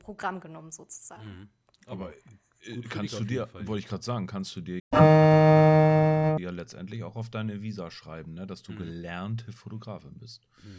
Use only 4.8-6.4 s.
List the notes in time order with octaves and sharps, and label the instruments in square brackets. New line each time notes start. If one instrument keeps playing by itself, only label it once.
[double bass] D#3